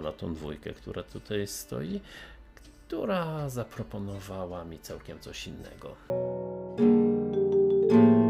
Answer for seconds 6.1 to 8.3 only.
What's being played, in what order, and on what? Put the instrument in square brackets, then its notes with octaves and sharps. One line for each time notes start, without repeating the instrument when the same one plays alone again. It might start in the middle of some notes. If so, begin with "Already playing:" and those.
Already playing: [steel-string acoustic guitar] E2 B2 F#3 C#4 [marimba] C#5
[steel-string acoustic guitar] F2 D3 G3 A#3 [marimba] G#4
[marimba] G4
G4
G4
A4
[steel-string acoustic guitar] A2 F3 A#3 [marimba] G#4